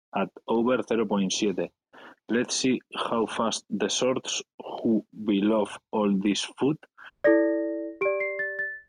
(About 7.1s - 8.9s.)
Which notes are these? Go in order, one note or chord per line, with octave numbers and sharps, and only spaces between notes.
E4 A4 D5 A#6
G4 D5 D7
C7
A6
A6